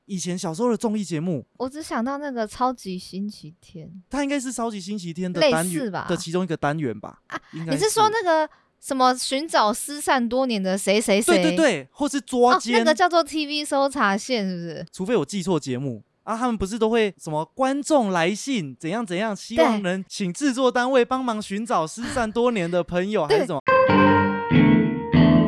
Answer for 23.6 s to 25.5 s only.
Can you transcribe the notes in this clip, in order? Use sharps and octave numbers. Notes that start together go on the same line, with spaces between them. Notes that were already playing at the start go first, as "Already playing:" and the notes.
C5
G2 D3 G3 A#4
C5
A#4
E2 D3 A3
E2 D3 A3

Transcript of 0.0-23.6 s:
以前小时候的综艺节目，我只想到那个超级星期天它应该是超级星期天的类单元的其中一个单元吧？啊你是说那个什么寻找失散多年的谁谁谁？对对对，或是抓哦，奸、那个叫做 TV 搜查线，是不是？除非我记错节目啊，他们不是都会什么观众来信怎样怎样，希望能请制作单位帮忙寻找失散多年的朋友，还是什么？